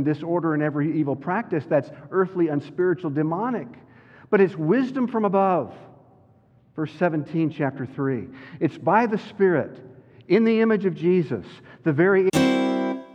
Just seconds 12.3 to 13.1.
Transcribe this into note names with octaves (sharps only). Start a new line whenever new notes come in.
G3 C4 E4 F#4 A#4 C5